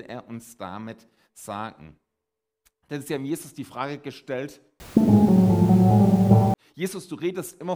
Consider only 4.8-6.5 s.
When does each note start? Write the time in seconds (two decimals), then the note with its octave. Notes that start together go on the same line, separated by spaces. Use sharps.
4.96 A3
5.07 A2 G#3
5.28 F#3
5.49 A2 F3
5.69 F#3
5.89 A2 G#3
6.00 G3
6.09 F#3
6.19 G3
6.30 A2 G3